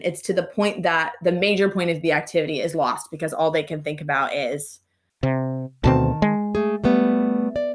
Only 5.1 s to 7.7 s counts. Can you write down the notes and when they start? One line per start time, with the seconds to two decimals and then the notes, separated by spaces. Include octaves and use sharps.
5.23 C3
5.84 D2 B2 D#3 C4 A5
6.22 G#3
6.55 A3 G#4
6.84 G3 A3 B3
7.56 D5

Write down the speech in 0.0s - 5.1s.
It's to the point that the major point of the activity is lost because all they can think about is